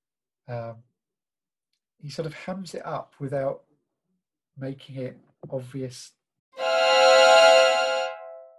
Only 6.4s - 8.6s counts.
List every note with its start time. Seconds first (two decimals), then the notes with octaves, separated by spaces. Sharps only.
6.60 C5 E5 F#5 G#5 F6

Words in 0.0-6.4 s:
um, he sort of hams it up without making it obvious